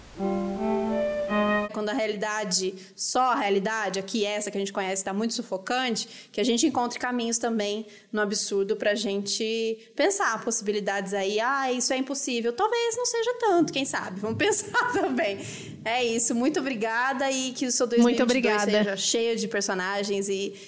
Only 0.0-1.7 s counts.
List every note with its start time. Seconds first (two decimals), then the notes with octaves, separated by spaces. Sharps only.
0.18 G3 F4
0.59 A3 G4
0.92 D5
1.30 G#3 D#5